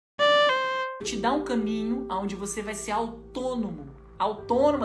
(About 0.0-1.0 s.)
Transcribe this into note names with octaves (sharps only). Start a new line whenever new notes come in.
D5
C5